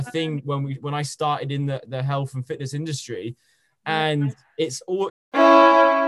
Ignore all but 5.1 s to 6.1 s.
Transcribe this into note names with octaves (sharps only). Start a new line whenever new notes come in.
C#4 E4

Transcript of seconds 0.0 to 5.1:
a thing when we when I started in the, the health and fitness industry. And it's all